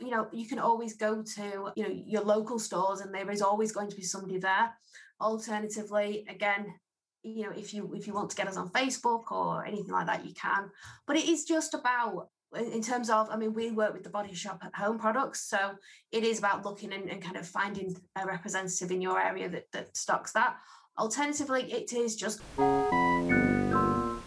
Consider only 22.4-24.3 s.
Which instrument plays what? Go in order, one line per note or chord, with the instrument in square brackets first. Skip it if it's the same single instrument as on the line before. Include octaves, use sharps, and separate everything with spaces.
[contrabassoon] C#3 [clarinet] G#4 [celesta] F#5 A#5
[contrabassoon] F2 [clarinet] B5
[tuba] G1 [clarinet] B3 [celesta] F#6 A6 C#7
[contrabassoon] A#2 [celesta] C6 E6 G6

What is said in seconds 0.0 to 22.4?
you know, you can always go to you know your local stores, and there is always going to be somebody there. Alternatively, again, you know if you if you want to get us on facebook or anything like that you can. But it is just about in terms of i mean we work with the body shop at home products so it is about looking and, and kind of finding a representative in your area that, that stocks that. Alternatively it is just